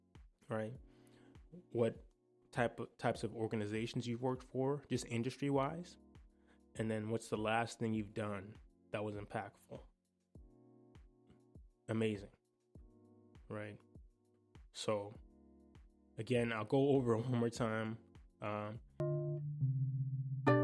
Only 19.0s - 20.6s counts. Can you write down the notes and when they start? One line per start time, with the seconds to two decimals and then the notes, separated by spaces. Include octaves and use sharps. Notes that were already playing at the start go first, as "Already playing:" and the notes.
Already playing: D3 F4 D#5
19.61 C3
20.46 B2 D4 G4 D5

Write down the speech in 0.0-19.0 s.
right? What type of types of organizations you've worked for, just industry wise, and then what's the last thing you've done that was impactful? Amazing, right? So again, I'll go over one more time. Um,